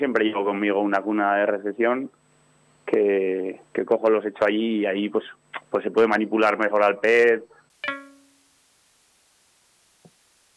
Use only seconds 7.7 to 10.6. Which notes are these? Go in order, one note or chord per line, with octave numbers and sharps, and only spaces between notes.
C#4 D5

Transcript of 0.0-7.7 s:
siempre llevo conmigo una cuna de recepción que, que cojo los echo allí y ahí pues, pues se puede manipular mejor al pez,